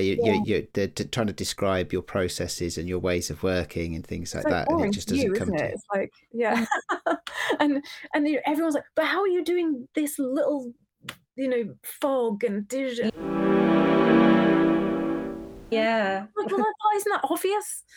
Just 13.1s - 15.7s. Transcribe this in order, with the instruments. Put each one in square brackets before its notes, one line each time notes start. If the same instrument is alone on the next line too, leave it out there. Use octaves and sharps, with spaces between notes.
[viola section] E3 G3 A#3 C#4 E4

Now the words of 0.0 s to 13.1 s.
You, Yeah. you, you're they're trying to describe your processes and your ways of working and things like it's that, and it just doesn't you, come isn't to it? It's like, yeah, mm. and and you know, everyone's like, but how are you doing this little, you know, fog and digital?